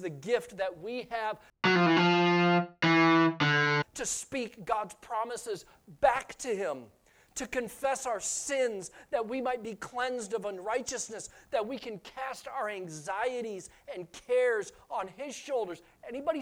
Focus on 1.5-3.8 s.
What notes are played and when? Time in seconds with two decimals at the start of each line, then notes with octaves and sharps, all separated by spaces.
1.65 F#3
1.75 F3
1.86 E3
1.97 F3
2.84 E3
3.41 D3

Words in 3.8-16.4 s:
to speak God's promises back to Him to confess our sins that we might be cleansed of unrighteousness, that we can cast our anxieties and cares on his shoulders. Anybody